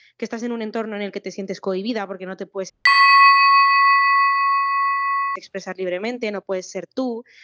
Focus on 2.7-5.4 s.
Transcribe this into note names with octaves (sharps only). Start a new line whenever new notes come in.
C#6 B6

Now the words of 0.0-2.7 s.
que estás en un entorno en el que te sientes cohibida porque no te puedes